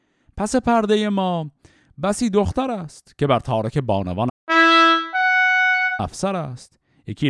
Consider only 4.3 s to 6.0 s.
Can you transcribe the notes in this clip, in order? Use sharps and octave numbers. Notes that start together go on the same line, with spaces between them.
E4
F#5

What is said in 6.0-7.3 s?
افسر است. یکی